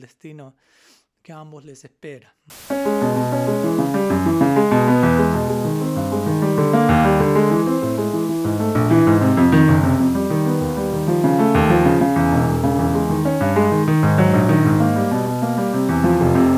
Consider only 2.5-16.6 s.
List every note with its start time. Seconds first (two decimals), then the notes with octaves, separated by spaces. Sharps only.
2.70 C#4
2.85 G#3
3.01 B2
3.16 B2
3.32 C#4
3.47 G#3
3.63 E3
3.78 C#3
3.94 G3
4.10 F#2
4.25 E3
4.41 C#3
4.56 G#3
4.71 B2
4.87 B3
5.03 E2
5.18 G#3
5.34 B2
5.49 G#3
5.65 D#3
5.81 C4
5.96 G2
6.12 G#3
6.26 D#3
6.42 G3
6.58 D3
6.73 A#3
6.89 D#2
7.04 G3
7.20 D3
7.35 G#3
7.51 E3
7.66 C4
7.82 A2
7.98 G#3
8.13 E3
8.29 E3
8.44 G#2
8.59 A3
8.75 A#1
8.90 E3
9.07 G#2
9.21 C3
9.37 F2
9.52 D#3
9.68 F#1
9.83 C3
9.99 F2
10.15 G3
10.30 D#3
10.46 B3
10.61 D#2
10.77 G3
10.93 D#3
11.08 F3
11.24 C#3
11.39 A3
11.55 D#2
11.70 F3
11.85 C#3
12.01 C#3
12.16 E2
12.32 E1
12.48 E1
12.63 C#3
12.79 E2
12.94 G#3
13.09 D#3
13.25 C#4
13.41 G2
13.56 G#3
13.71 D#3
13.88 D#3
14.03 G#2
14.18 F#3
14.34 A#1
14.49 D#3
14.65 G#2
14.80 A#3
14.96 G3
15.11 B2
15.27 B2
15.42 A#3
15.57 G3
15.73 C3
15.89 E2
16.04 F3
16.20 F1
16.35 C3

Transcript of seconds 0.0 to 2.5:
destino que a ambos les espera.